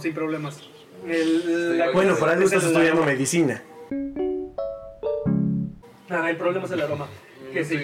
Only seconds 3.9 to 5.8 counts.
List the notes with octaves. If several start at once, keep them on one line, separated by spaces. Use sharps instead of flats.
C#4
D4 F#4
C#5 E5
A4 A#4 D5
C#3 F3 G#3 C#4